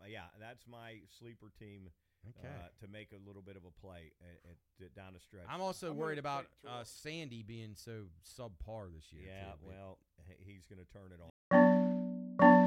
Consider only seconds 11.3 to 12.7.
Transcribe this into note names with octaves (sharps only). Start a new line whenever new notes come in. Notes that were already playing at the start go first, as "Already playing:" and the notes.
F#3 B3 D4
F#3 B3 D4